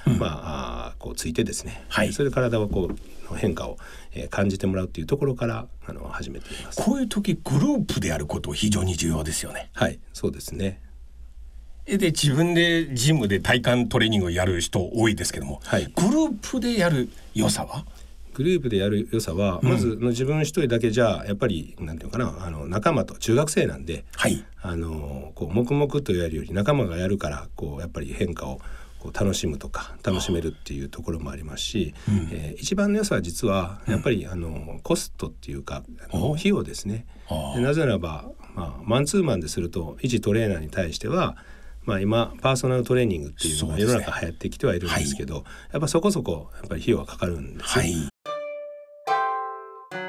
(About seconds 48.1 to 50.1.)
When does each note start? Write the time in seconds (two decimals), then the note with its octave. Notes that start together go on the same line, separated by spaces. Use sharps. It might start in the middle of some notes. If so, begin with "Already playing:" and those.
48.26 D5
49.07 G4 A4 C5 E5 G5
49.91 F#3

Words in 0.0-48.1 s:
まあ、あーこうついてですね、はい。それで体をこうの変化を、えー感じてもらうっていうところからあの始めています。こういう時グループでやること非常に重要ですよね。はいそうですね。で自分でジムで体幹トレーニングをやる人多いですけども、はい。グループでやる良さは？グループでやる良さは、まず自分一人だけじゃやっぱりなんていうのかなあの仲間と中学生なんで、はい。あのこう黙々とやるより仲間がやるからこうやっぱり変化をこう楽しむとか楽しめるっていうところもありますし、えー一番の良さは実はやっぱり、あのコストっていうかあのお。費用ですね。なぜならば、まあ、マンツーマンですると一トレーナーに対してはまあ、今パーソナルトレーニングっていうのが世の中流行ってきてはいるんですけどやっぱそこそこやっぱり費用がかかるんですよ、はい。